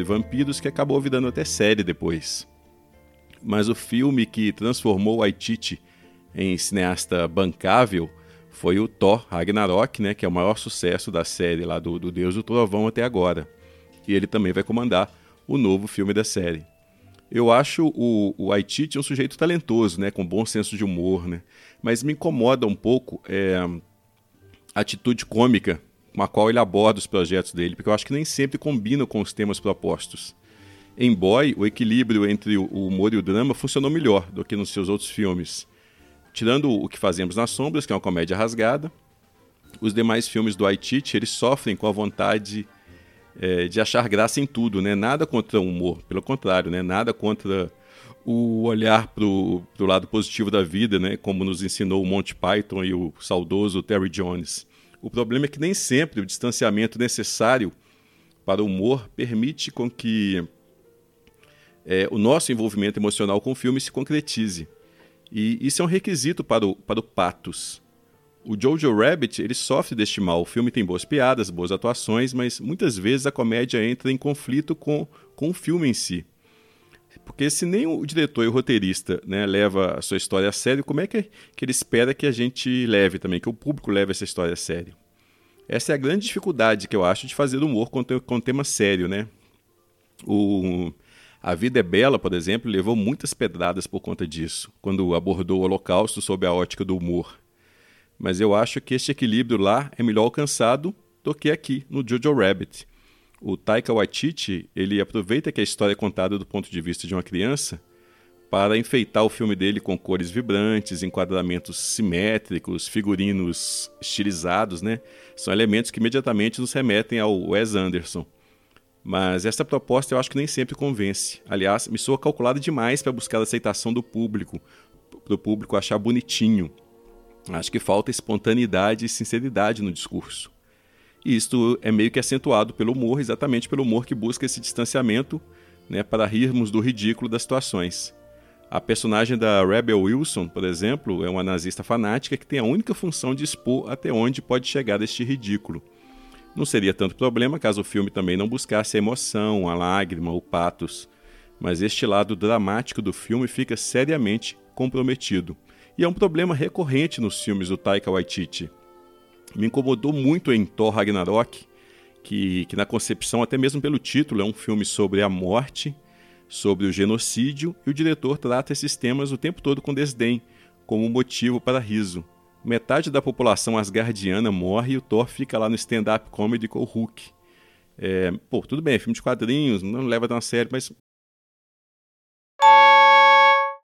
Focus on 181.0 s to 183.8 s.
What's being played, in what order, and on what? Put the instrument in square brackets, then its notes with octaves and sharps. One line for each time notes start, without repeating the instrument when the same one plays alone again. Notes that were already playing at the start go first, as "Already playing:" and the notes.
[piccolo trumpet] C#5 [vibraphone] A5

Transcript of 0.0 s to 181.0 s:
vampiros que acabou virando até série depois. Mas o filme que transformou Waititi em cineasta bancável foi o Thor Ragnarok, né, que é o maior sucesso da série lá do, do Deus do Trovão até agora. E ele também vai comandar o novo filme da série. Eu acho o, o um sujeito talentoso, né, com bom senso de humor, né, mas me incomoda um pouco é, atitude cômica com a qual ele aborda os projetos dele, porque eu acho que nem sempre combina com os temas propostos. Em Boy, o equilíbrio entre o humor e o drama funcionou melhor do que nos seus outros filmes. Tirando o que fazemos nas sombras, que é uma comédia rasgada, os demais filmes do Aititi, eles sofrem com a vontade é, de achar graça em tudo, né? Nada contra o humor, pelo contrário, né? Nada contra o olhar para o lado positivo da vida, né? Como nos ensinou o Monty Python e o saudoso Terry Jones. O problema é que nem sempre o distanciamento necessário para o humor permite com que é, o nosso envolvimento emocional com o filme se concretize. E isso é um requisito para o, para o patos. O Jojo Rabbit ele sofre deste mal. O filme tem boas piadas, boas atuações, mas muitas vezes a comédia entra em conflito com, com o filme em si. Porque se nem o diretor e o roteirista né, leva a sua história a sério, como é que, que ele espera que a gente leve também, que o público leve essa história a sério? Essa é a grande dificuldade que eu acho de fazer humor com, com tema sério, né? O, a Vida é Bela, por exemplo, levou muitas pedradas por conta disso, quando abordou o Holocausto sob a ótica do humor. Mas eu acho que este equilíbrio lá é melhor alcançado do que aqui, no Jojo Rabbit o Taika Waititi ele aproveita que a história é contada do ponto de vista de uma criança para enfeitar o filme dele com cores vibrantes, enquadramentos simétricos, figurinos estilizados, né? São elementos que imediatamente nos remetem ao Wes Anderson. Mas essa proposta eu acho que nem sempre convence. Aliás, me soa calculada demais para buscar a aceitação do público, para o público achar bonitinho. Acho que falta espontaneidade e sinceridade no discurso. E isto é meio que acentuado pelo humor, exatamente pelo humor que busca esse distanciamento né, para rirmos do ridículo das situações. A personagem da Rebel Wilson, por exemplo, é uma nazista fanática que tem a única função de expor até onde pode chegar este ridículo. Não seria tanto problema caso o filme também não buscasse a emoção, a lágrima, o patos, mas este lado dramático do filme fica seriamente comprometido. E é um problema recorrente nos filmes do Taika Waititi. Me incomodou muito em Thor Ragnarok, que, que na concepção, até mesmo pelo título, é um filme sobre a morte, sobre o genocídio, e o diretor trata esses temas o tempo todo com desdém, como motivo para riso. Metade da população asgardiana morre e o Thor fica lá no stand-up comedy com o Hulk. É, pô, tudo bem, é filme de quadrinhos, não leva tão a sério, mas